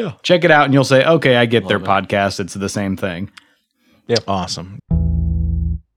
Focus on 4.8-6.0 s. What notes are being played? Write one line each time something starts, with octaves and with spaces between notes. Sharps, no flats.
A1 D#2 E3